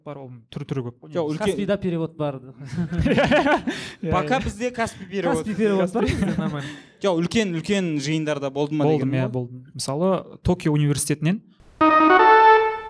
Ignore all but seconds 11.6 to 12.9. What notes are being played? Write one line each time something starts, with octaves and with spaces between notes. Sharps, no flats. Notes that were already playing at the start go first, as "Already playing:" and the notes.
D#4
D#5
D#4
F#4
A4